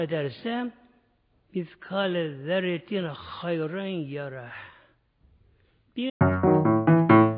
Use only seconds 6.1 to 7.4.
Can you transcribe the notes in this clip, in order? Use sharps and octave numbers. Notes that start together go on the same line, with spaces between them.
F#2
D#3 F#3
A2
E3
A2